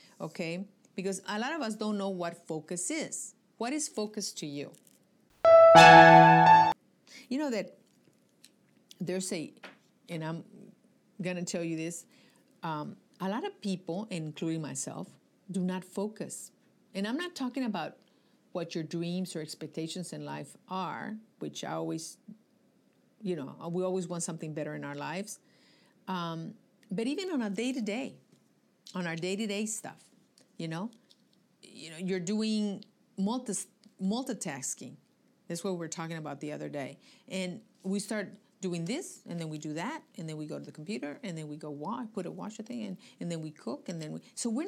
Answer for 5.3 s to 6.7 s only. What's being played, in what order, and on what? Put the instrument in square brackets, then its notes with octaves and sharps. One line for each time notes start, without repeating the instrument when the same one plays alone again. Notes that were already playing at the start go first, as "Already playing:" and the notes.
[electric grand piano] E5
[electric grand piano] E3 [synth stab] F#5 G#5 A5
[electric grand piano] A5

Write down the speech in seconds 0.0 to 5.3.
Okay? Because a lot of us don't know what focus is. What is focus to you?